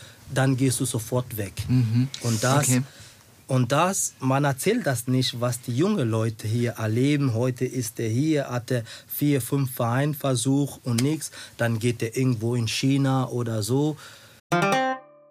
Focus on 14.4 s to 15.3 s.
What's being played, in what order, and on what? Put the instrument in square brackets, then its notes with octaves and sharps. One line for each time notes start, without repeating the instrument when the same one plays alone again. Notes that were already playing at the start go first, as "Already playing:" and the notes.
[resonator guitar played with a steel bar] F3
G3
C4